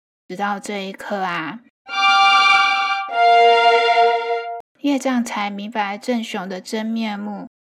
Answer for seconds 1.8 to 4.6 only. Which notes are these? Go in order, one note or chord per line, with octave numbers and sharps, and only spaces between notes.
G5 D6 F6
A#4 F5